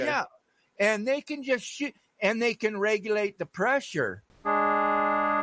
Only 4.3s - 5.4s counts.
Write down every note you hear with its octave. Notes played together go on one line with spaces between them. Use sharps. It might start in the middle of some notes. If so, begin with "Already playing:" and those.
G#3 D4 G#4